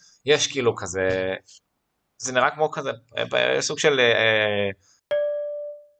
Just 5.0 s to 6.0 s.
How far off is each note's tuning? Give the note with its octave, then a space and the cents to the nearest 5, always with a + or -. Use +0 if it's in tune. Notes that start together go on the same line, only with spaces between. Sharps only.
D5 +0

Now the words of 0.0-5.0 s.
יש כאילו כזה, זה נראה כמו כזה, אה, סוג של אה,